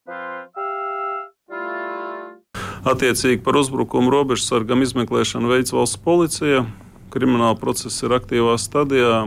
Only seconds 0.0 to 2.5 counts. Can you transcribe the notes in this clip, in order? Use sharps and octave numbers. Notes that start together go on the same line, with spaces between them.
F3 C4 F4 B4 C5
G4 E5 F5 E6
G3 A3 E4 F4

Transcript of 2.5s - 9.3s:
Attiecīgi par uzbrukumu robežsargam izmeklēšanu veids valsts policija. Krimināla process ir aktīvā stadijā.